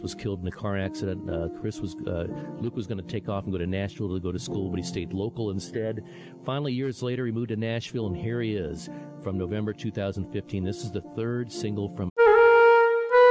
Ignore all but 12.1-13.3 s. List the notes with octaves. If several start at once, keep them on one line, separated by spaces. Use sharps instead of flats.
A#4
G#4
A#4
B4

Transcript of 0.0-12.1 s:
was killed in a car accident. Uh, Chris was uh, Luke was going to take off and go to Nashville to go to school, but he stayed local instead. Finally, years later, he moved to Nashville, and here he is from November 2015. This is the third single from